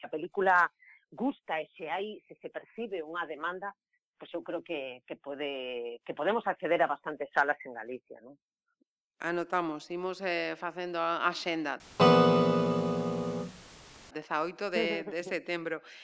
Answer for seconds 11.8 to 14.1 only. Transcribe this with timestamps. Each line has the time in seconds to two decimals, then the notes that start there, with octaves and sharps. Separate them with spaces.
12.00 A#1 E3 B3 E5 F#5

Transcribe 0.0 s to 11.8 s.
a película gusta e se hai, se se percibe unha demanda, pois eu creo que, que, pode, que podemos acceder a bastantes salas en Galicia, non? Anotamos, imos eh, facendo a axenda